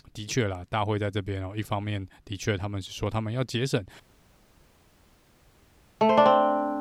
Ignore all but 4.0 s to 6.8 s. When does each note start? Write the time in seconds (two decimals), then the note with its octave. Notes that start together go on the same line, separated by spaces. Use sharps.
6.01 A3
6.09 C5
6.17 D4
6.26 C4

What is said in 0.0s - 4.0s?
的确啦，大会在这边哦，一方面的确他们是说他们要节省，